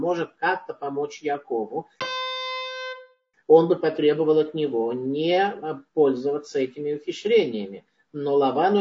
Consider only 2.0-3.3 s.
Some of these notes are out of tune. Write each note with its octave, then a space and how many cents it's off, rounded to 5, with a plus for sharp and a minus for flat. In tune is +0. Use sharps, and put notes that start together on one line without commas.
C5 -25